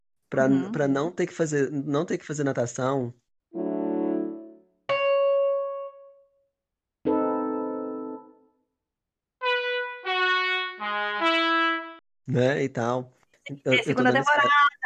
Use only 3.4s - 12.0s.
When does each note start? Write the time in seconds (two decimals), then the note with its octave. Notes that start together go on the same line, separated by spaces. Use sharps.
3.54 F#3 A3 D4 E4
4.89 C#5
7.05 C4 D#4 A4 B4
9.43 B4
10.06 F#4
10.80 G#3
11.21 E4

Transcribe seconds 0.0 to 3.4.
Para uhum. Pra não ter que fazer, não ter que fazer natação,